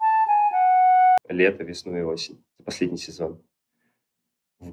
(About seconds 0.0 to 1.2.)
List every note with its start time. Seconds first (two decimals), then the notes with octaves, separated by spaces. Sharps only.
0.01 A5
0.28 G#5
0.52 F#5